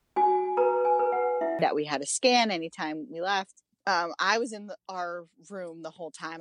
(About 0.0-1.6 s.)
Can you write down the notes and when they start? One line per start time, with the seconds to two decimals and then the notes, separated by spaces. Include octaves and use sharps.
0.16 F#4 G#5
0.57 B4 A#5
0.85 G#5
0.99 B4
1.12 F#5
1.41 E4 E5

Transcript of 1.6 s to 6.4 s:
that we had a scan anytime we left. Um, I was in the, our room the whole time.